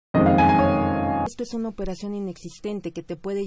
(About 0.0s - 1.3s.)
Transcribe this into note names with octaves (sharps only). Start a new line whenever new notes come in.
F#1 F2 D#3 G#3 C4 D#5
F5
G#5
G#5
C#5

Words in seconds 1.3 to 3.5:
esto es una operación inexistente que te puede